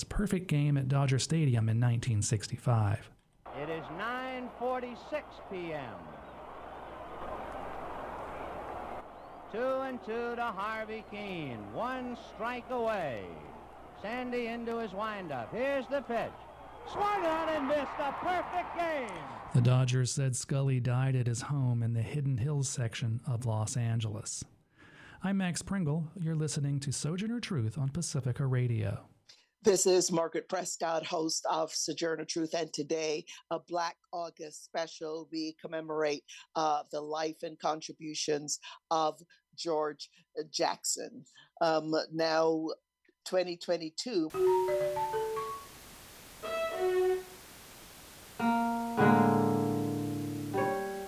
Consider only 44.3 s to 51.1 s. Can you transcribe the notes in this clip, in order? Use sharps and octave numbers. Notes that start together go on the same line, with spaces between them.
F#4
A#5
D5
D5
A5
A4
C#6
E5
F#4
A#3
A2 D3 G#3 A#3
G3 C#5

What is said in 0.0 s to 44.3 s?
perfect game at Dodger Stadium in 1965. It is 9:46 p.m. Two and two to Harvey Kuenn. One strike away. Sandy into his windup. Here's the pitch. Swung on and missed a perfect game. The Dodgers said Scully died at his home in the Hidden Hills section of Los Angeles. I'm Max Pringle. You're listening to Sojourner Truth on Pacifica Radio. This is Margaret Prescott, host of Sojourner Truth, and today, a Black August special. We commemorate uh, the life and contributions of George Jackson. Um, now, 2022